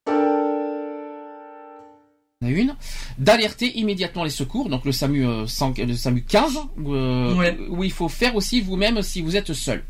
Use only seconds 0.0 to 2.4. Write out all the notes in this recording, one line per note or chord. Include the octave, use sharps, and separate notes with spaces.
D4 A4 A#4 D5 G5 A5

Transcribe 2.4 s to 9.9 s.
en a une, d'alerter immédiatement les secours, donc le SAMU, euh, 100 le SAMU 15, où, euh, Ouais. où il faut faire aussi vous-même si vous êtes seul.